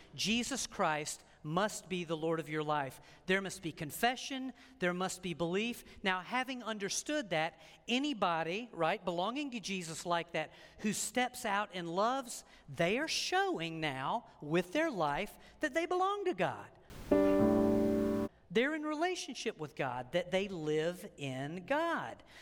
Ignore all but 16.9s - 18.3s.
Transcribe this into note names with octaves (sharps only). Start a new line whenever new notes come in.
G3 D4
A2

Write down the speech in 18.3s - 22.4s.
They're in relationship with God, that they live in God.